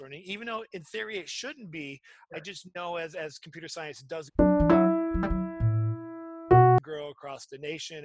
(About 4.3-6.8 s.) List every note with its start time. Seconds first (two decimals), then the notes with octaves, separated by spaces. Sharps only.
4.39 F#3 D4
4.60 E3
4.69 F#3 E4
5.14 F#3
5.23 G3
5.30 F#3
5.60 A2
6.51 B2 F#4